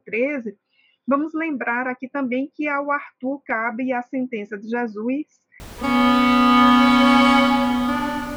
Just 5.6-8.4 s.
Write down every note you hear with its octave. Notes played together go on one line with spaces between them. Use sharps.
B3 C#4
D4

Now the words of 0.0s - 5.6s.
13 Vamos lembrar aqui também que ao Arthur cabe a sentença de Jesus,